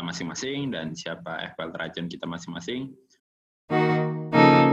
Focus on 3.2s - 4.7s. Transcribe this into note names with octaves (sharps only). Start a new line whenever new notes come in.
D#3 A#3 D#4 F#4
C#3 F3 A#3 D#4 A4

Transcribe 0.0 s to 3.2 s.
masing-masing dan siapa FPL racun kita masing-masing.